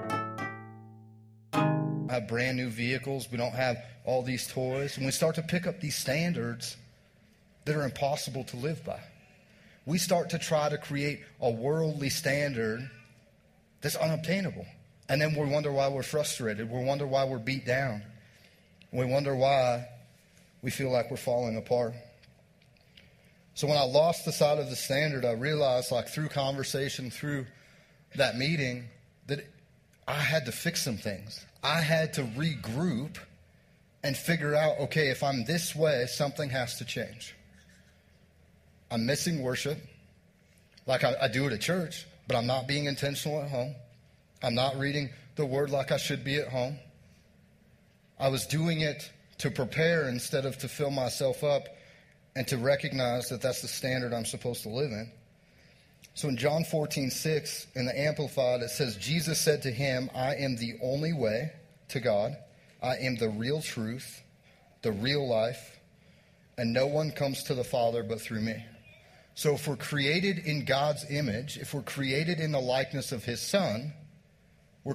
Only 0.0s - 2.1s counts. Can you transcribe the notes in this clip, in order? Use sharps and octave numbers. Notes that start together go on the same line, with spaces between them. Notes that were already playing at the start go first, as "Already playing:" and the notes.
Already playing: A2 F#3 A3 F#4
A4
G4
C3 D#3 G#3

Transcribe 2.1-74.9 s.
have brand new vehicles. We don't have all these toys. And we start to pick up these standards that are impossible to live by. We start to try to create a worldly standard that's unobtainable. And then we wonder why we're frustrated. We wonder why we're beat down. We wonder why we feel like we're falling apart. So when I lost the sight of the standard, I realized, like through conversation, through that meeting, that I had to fix some things. I had to regroup and figure out okay, if I'm this way, something has to change. I'm missing worship. Like I, I, do at church, but I'm not being intentional at home. I'm not reading the word like I should be at home. I was doing it to prepare instead of to fill myself up and to recognize that that's the standard I'm supposed to live in. So in John 14, 6, in the Amplified, it says, Jesus said to him, I am the only way to God. I am the real truth, the real life, and no one comes to the Father but through me. So if we're created in God's image, if we're created in the likeness of his Son, we're